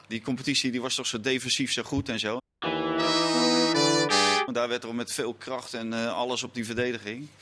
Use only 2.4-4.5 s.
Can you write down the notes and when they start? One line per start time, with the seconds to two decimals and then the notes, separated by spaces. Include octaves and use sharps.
2.63 D#2 E3
2.99 D#4 D#5 E5
3.34 B3
3.75 D3 B4 D5
4.10 G2 A3 G4 G#4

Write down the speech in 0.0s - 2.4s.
Die competitie die was toch zo defensief zo goed en zo.